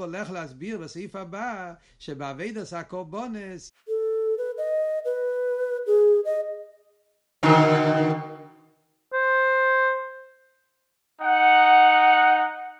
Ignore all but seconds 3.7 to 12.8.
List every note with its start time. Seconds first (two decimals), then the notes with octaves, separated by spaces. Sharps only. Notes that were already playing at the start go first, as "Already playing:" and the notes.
3.88 A4
4.38 B4
4.58 D#5
5.05 B4
5.87 G#4
6.25 D#5
7.43 B2 D3 D#3
9.12 C5
11.21 D#4 F#5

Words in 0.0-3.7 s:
הולך להסביר בסעיף הבא, שבאביידס הקורבונס